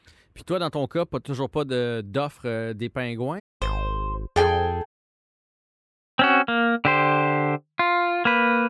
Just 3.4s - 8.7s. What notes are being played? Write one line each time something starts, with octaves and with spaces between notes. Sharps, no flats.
G#1 C5
F2 G#4 A4 G5 G#5
C4 C#4 F#4
A#3
D3 G4 C5
F4
A#3 B4